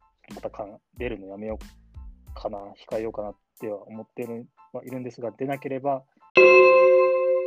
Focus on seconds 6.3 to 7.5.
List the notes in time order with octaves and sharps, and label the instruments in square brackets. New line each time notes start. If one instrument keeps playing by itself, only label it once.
[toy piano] F#4 [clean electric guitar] C5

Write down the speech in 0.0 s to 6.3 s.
またか出るのやめようかな、控えようかなっては思ってるはいるんですが、出なければ